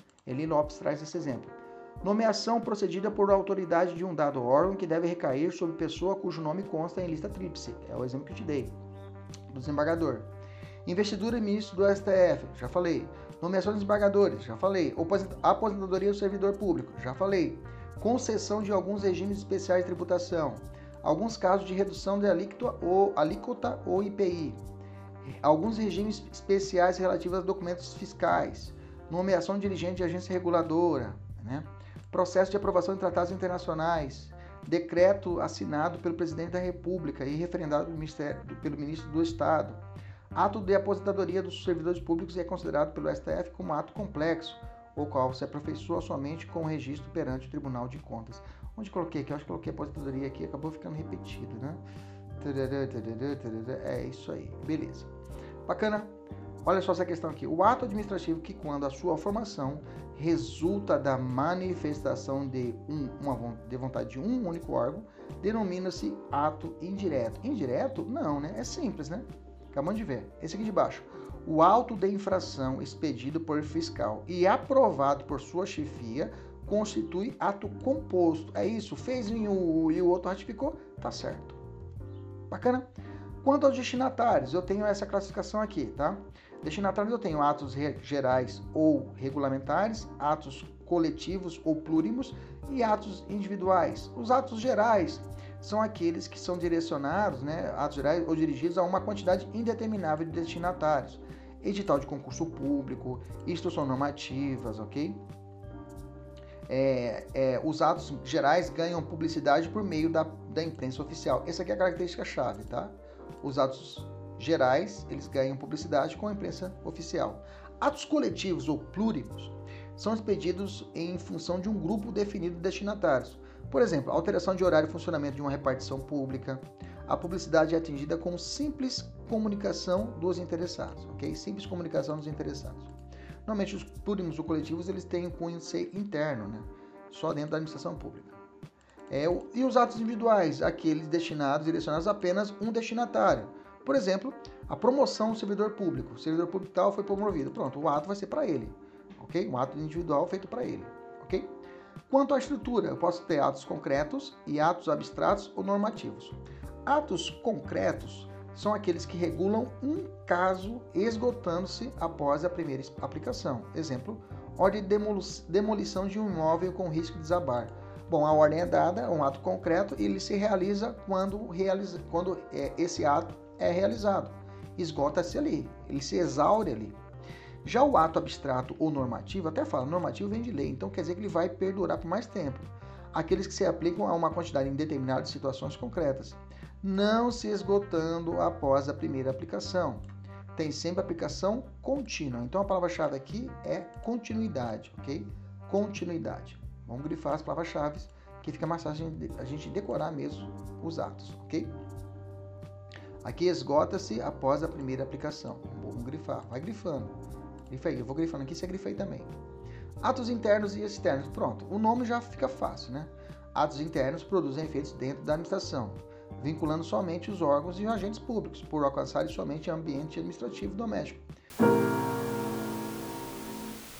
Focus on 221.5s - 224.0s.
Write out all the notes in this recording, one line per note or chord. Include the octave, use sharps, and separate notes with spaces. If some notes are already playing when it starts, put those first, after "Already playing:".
A1 A2 C3 A#4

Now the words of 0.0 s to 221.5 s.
Eli Lopes traz esse exemplo. Nomeação procedida por autoridade de um dado órgão que deve recair sobre pessoa cujo nome consta em lista tríplice. É o exemplo que eu te dei. Do desembargador. Investidura ministro do STF, já falei. Nomeação de desembargadores, já falei. Aposentadoria do servidor público, já falei. Concessão de alguns regimes especiais de tributação. Alguns casos de redução de alíquota ou, alíquota ou IPI. Alguns regimes especiais relativos a documentos fiscais. Nomeação de dirigente de agência reguladora. Né? Processo de aprovação de tratados internacionais. Decreto assinado pelo presidente da República e referendado pelo ministro do Estado Ato de aposentadoria dos servidores públicos é considerado pelo STF como ato complexo, o qual se aperfeiçoa somente com o registro perante o Tribunal de Contas. Onde coloquei aqui? Eu acho que coloquei aposentadoria aqui, acabou ficando repetido, né? É isso aí, beleza. Bacana? Olha só essa questão aqui. O ato administrativo que, quando a sua formação resulta da manifestação de, um, uma, de vontade de um único órgão, denomina-se ato indireto. Indireto? Não, né? É simples, né? Acabamos de ver. Esse aqui de baixo. O auto de infração expedido por fiscal e aprovado por sua chefia constitui ato composto. É isso, fez em um e o outro ratificou, tá certo. Bacana? Quanto aos destinatários, eu tenho essa classificação aqui, tá? Destinatários eu tenho atos gerais ou regulamentares, atos coletivos ou plúrimos e atos individuais. Os atos gerais são aqueles que são direcionados, né, atos gerais ou dirigidos a uma quantidade indeterminável de destinatários. Edital de concurso público, instruções normativas, ok? É, é, os atos gerais ganham publicidade por meio da, da imprensa oficial. Essa aqui é a característica chave, tá? Os atos gerais, eles ganham publicidade com a imprensa oficial. Atos coletivos ou plúrimos são expedidos em função de um grupo definido de destinatários. Por exemplo, alteração de horário e funcionamento de uma repartição pública. A publicidade é atingida com simples comunicação dos interessados, ok? Simples comunicação dos interessados. Normalmente os plúrimos ou coletivos eles têm um cunho ser interno, né? Só dentro da administração pública. É, e os atos individuais, aqueles destinados, direcionados a apenas um destinatário. Por exemplo, a promoção do servidor público. O servidor público tal foi promovido. Pronto, o ato vai ser para ele, ok? Um ato individual feito para ele, ok? Quanto à estrutura, eu posso ter atos concretos e atos abstratos ou normativos. Atos concretos são aqueles que regulam um caso esgotando-se após a primeira aplicação. Exemplo, ordem de demolição de um imóvel com risco de desabar. Bom, a ordem é dada, é um ato concreto, e ele se realiza quando, realiza, quando é, esse ato é realizado. Esgota-se ali, ele se exaure ali. Já o ato abstrato ou normativo, até fala, normativo vem de lei, então quer dizer que ele vai perdurar por mais tempo. Aqueles que se aplicam a uma quantidade indeterminada de situações concretas, não se esgotando após a primeira aplicação. Tem sempre aplicação contínua. Então a palavra-chave aqui é continuidade, ok? Continuidade. Vamos grifar as palavras-chave que fica mais fácil a gente decorar mesmo os atos, ok? Aqui esgota-se após a primeira aplicação. Vamos grifar, vai grifando. Grifa aí, eu vou grifando aqui, você grifa aí também. Atos internos e externos. Pronto, o nome já fica fácil, né? Atos internos produzem efeitos dentro da administração, vinculando somente os órgãos e os agentes públicos, por alcançarem somente ambiente administrativo doméstico.